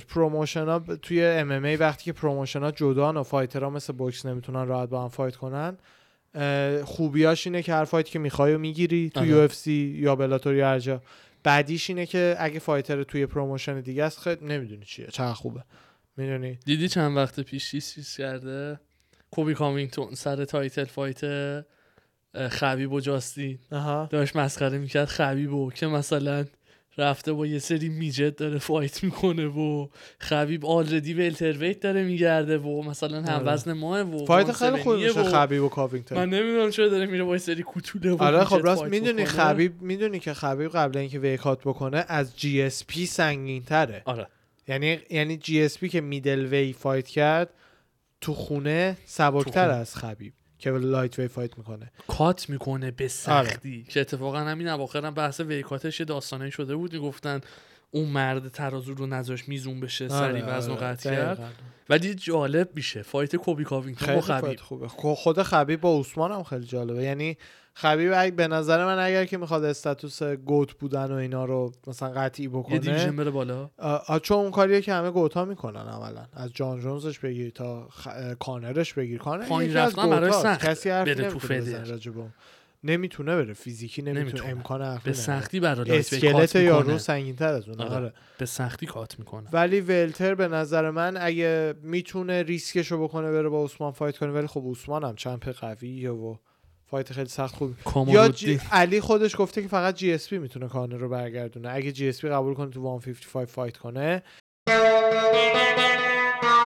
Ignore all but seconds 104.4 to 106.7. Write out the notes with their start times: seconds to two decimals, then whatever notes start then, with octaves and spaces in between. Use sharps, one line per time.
104.67 A3
105.11 A3
105.33 A#3
105.54 B3
105.77 B3
105.98 B3
106.42 A#3